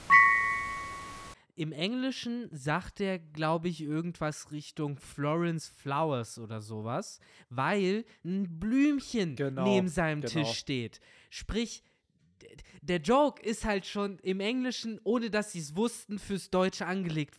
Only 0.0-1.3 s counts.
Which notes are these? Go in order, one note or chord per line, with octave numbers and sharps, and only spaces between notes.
C#6 A#6 B6 C#7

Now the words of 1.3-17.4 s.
im Englischen sagt er, glaube ich, irgendwas Richtung Florence Flowers oder sowas, weil ein Blümchen Genau, neben seinem genau. Tisch steht. Sprich, der Joke ist halt schon im Englischen, ohne dass sie es wussten, fürs Deutsche angelegt